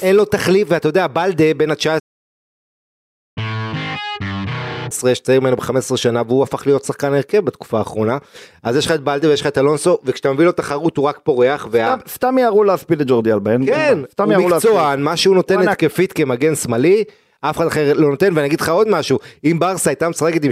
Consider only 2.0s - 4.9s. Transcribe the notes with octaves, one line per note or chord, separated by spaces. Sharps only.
A2
D#3 C4
G#4
G2
B2 D#3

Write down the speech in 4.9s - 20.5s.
שצעיר ממנו ב-15 שנה, והוא הפך להיות שחקן הרכב בתקופה האחרונה. אז יש לך את בלדה ויש לך את אלונסו, וכשאתה מביא לו תחרות הוא רק פורח, וה... סתם- סתם יערו להספיד את ג'ורדי אלבה, אין- כן, סתם הוא. מקצוען, מה שהוא נותן. התקפית כמגן שמאלי, אף אחד אחר לא נותן, ואני אגיד לך עוד משהו, אם ברסה הייתה משחקת עם